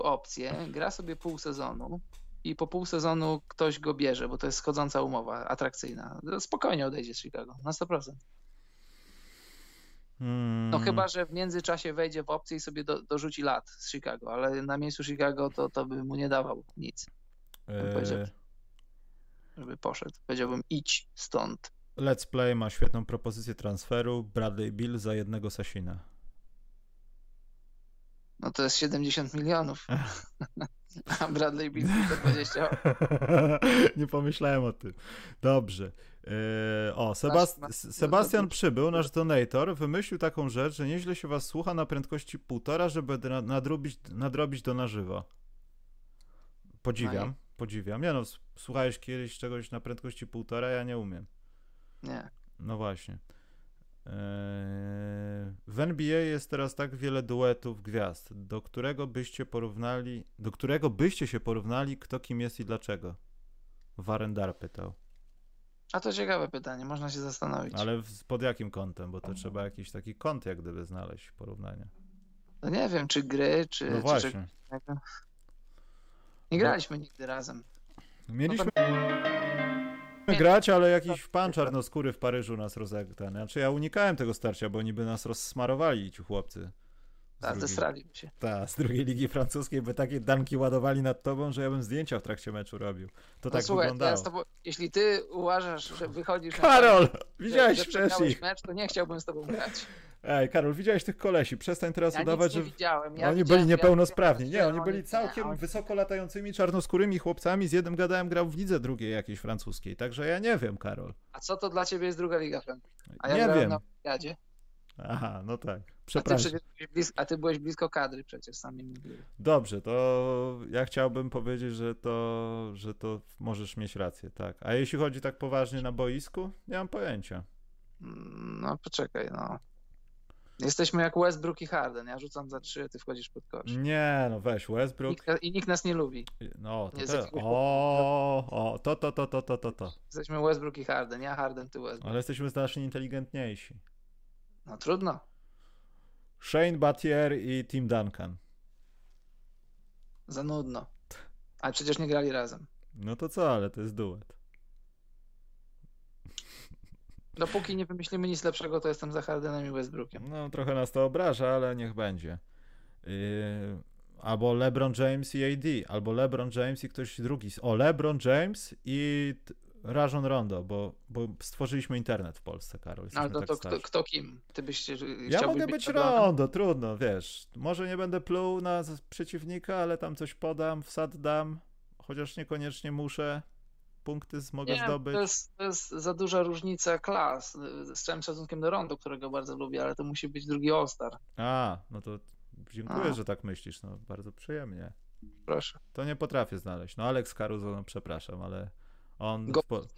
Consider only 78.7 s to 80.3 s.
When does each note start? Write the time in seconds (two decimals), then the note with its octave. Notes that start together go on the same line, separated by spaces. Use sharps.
78.76 D3 D#5
78.93 C4
79.09 D#4
79.25 G3 D#5
79.42 D3
79.58 C4